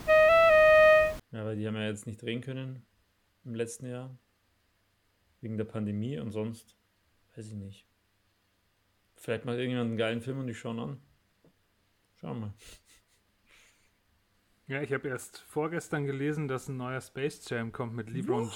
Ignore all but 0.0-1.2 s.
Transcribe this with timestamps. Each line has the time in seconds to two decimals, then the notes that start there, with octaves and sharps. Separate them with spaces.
0.08 D#5
0.29 E5
0.50 D#5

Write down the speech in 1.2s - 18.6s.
Ja, weil die haben ja jetzt nicht drehen können im letzten Jahr. Wegen der Pandemie und sonst weiß ich nicht. Vielleicht macht irgendjemand einen geilen Film und ich schaue ihn an. Schauen wir. Ja, ich habe erst vorgestern gelesen, dass ein neuer Space Jam kommt mit LeBron What?